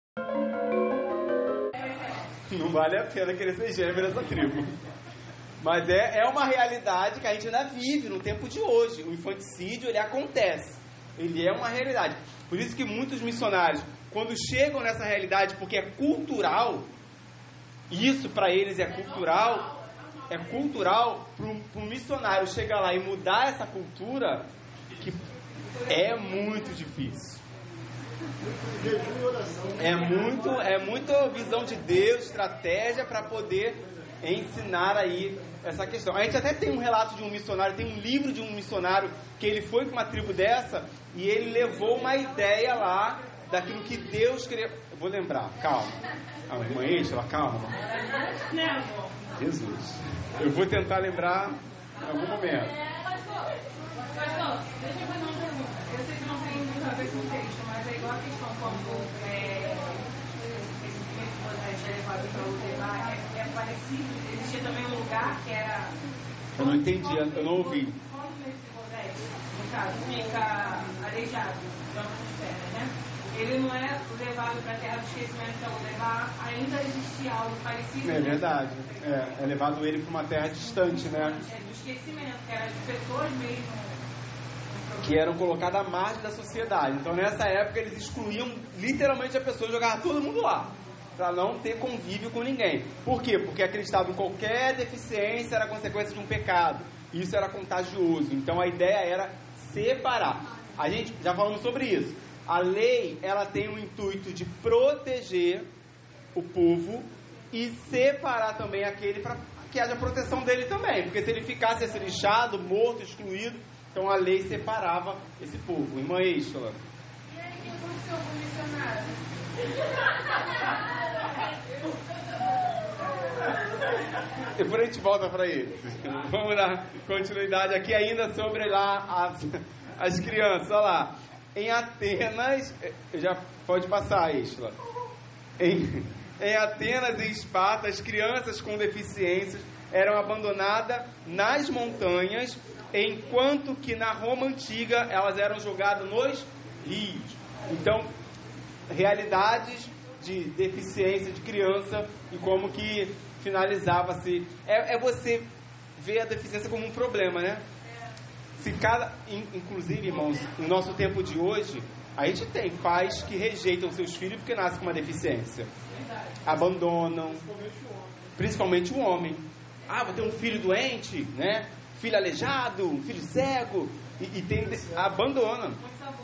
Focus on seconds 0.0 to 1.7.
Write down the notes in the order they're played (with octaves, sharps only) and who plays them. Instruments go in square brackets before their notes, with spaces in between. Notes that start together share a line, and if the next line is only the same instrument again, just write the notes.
[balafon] A3 [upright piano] C5
[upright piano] C#5
[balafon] D4
[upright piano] C5
[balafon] A3 [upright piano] B4
[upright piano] B4
[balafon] F#4
[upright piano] C5
[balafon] C4 [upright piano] C#5
[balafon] F4 [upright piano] D#5
[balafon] B4 [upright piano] D5
[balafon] G#4 [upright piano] C5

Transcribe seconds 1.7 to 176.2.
Não vale a pena querer ser gêmeo nessa tribo. Mas é, é uma realidade que a gente ainda vive no tempo de hoje. O infanticídio ele acontece. Ele é uma realidade. Por isso que muitos missionários, quando chegam nessa realidade, porque é cultural, isso para eles é cultural, é cultural para um missionário chegar lá e mudar essa cultura, que é muito difícil. É muito, é muita visão de Deus, estratégia para poder ensinar aí essa questão. A gente até tem um relato de um missionário, tem um livro de um missionário que ele foi para uma tribo dessa e ele levou uma ideia lá daquilo que Deus queria. Eu vou lembrar, calma. A irmã Eixla, calma. Jesus. Eu vou tentar lembrar em algum momento. Pastor, deixa eu fazer uma pergunta. Eu sei que não tem muito a ver com o texto, mas é igual a questão esse esse é levado para o debate, é, é parecido. Existia também um lugar que era. Eu não entendi, eu não ouvi. Quando esse Rodés, no caso, fica aleijado, digamos de né? Ele não é levado para a terra do esquecimento, então levar, ainda existia algo parecido. É verdade. É, é levado ele para uma terra distante, né? É do esquecimento, que era de pessoas mesmo. que eram colocadas à margem da sociedade. Então, nessa época, eles excluíam literalmente a pessoa, jogavam todo mundo lá, para não ter convívio com ninguém. Por quê? Porque acreditavam que qualquer deficiência era consequência de um pecado. Isso era contagioso. Então, a ideia era separar. A gente já falamos sobre isso. A lei, ela tem o intuito de proteger o povo e separar também aquele para que haja proteção dele também. Porque se ele ficasse ser lixado, morto, excluído, então a lei separava esse povo. Irmã Eixla. E aí, o que aconteceu com o missionário? Depois a gente volta para ele. Vamos dar continuidade aqui ainda sobre lá as, as crianças. Olha lá. Em Atenas, já pode passar, Isla. Em, em Atenas e Esparta, as crianças com deficiências eram abandonadas nas montanhas, enquanto que na Roma antiga elas eram jogadas nos rios. Então, realidades de deficiência de criança e como que finalizava-se. É, é você ver a deficiência como um problema, né? Se cada, inclusive, irmãos, no nosso tempo de hoje, a gente tem pais que rejeitam seus filhos porque nascem com uma deficiência. Abandonam. Principalmente o homem. Ah, vou ter um filho doente, né? Filho aleijado, filho cego. E, e tem, abandona.